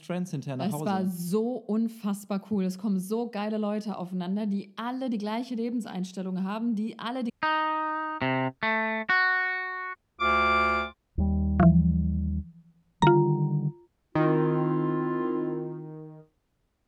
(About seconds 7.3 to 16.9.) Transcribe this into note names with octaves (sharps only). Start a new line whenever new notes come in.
D#4
C3
A3
F#4
D2 F4 D6
D#2 G3
E3 F3
D3 D#3 G3 F4 A#5
D#3 C4 E4 F4